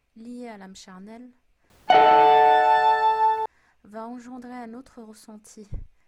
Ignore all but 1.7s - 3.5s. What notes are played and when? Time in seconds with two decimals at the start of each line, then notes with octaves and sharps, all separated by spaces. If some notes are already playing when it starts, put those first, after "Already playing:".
1.90 A4 D#5 F#5 A5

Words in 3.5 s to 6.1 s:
va engendrer un autre ressenti